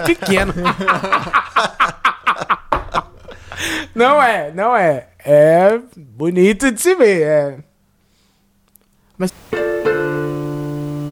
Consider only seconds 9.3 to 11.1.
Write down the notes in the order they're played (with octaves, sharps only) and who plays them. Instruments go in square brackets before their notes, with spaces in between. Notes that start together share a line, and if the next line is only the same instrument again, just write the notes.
[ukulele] F4 C5 D5 [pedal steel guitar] A4
[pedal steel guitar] D3 F#6 [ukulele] F4 A4 C5